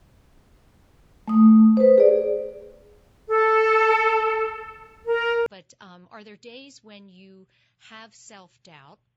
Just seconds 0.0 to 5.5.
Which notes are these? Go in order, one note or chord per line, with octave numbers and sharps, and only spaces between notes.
A3 D#6
B4 C5
G#4 D5
A4
A#4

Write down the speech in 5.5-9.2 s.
But um, are there days when you have self doubt,